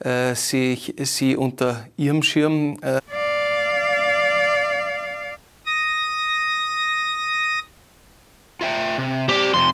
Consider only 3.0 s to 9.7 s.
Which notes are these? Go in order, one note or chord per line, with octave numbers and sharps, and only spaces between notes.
D5 F5
D#6 A#6
F4 E5 G5
C3
C4 G4 D5
F2 C3 C6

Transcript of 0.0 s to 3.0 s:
sich, sie unter ihrem Schirm